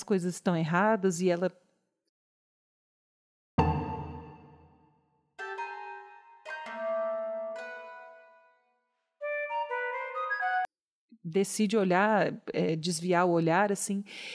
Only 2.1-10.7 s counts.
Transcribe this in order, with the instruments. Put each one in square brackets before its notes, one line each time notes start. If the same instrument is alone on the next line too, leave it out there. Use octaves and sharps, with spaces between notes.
[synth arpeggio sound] E2 D3 D#3 A5
[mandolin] G4 A4 G5 A5
G#5 A#5 C6
D#5 A#5 C6 G6
A3 A#3
B4 F#5
[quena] D5
A#5
B4
C5
D#6
G#6
F#5